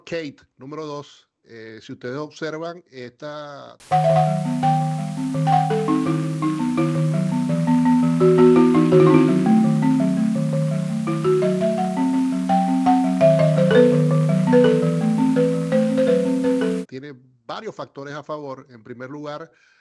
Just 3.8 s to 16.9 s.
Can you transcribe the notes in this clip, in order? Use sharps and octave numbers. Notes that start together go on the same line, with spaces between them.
D#3 F#5
E5
D#3
F#5
F#3
B3
D#3 G5
D#3
G3
C4
D#3
G5
D#3 F#5
G3 A4
C4 D#4
D#3 E4
D#3
F#3 D#4
B3
D#3 E4
D#3
F#3
B3
E3
B3
B3
E3
E3 F#4
B3 F#4
B3 E4
E3 D#4
D#3 F#4
E4
D#4
C4 E4
F#3
A3
D#3
C4
F#3
A3
D#3
D#3
F#3
A3
D#3 E4
D#3 F#4
F#3 D#5
A3 E5
F#3 F#5
C4
C4
F#3
F#3 G5
C4
C4 F#5
F#3
D#3 E5
D#3 D#5
F#3 C5
A4
B3 B4
D#3
D#3
F#3
B3
B4
E3 A4
E3
A3
C4
E3 B4
E3
A3 C5
C4
C5
F#3 B4
C4
C4 B4
F#3 A4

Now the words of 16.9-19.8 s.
tiene varios factores a favor. En primer lugar,